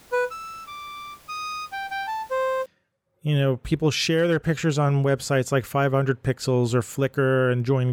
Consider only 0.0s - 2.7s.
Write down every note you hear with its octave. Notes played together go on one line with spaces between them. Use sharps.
B4
E6
D6
D#6
G5
G5
A5
C5